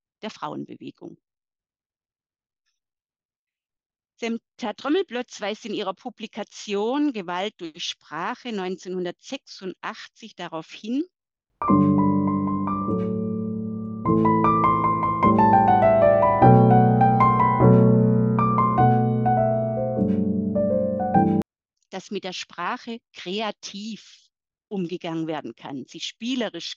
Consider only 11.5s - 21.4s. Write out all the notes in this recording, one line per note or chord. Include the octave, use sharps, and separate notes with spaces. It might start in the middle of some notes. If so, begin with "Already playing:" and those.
D6
G2 D3 F#3 C6
B5
C6
C6
D6
A2 F#3 A3
A2 E3 A3 C6
B5
D6
C6
C6
C6
A2 G3 C6
A5
G5
F#5
E5
D5
B5
B2 F#3 A3 G5
F#5
G5
C6
B5
B2 F#3 A3
D6
C6
B2 A3 F#5
F#5
E5
C5
G2 F#3 A3
D5
C5
F#5
G2 E3 A3 G5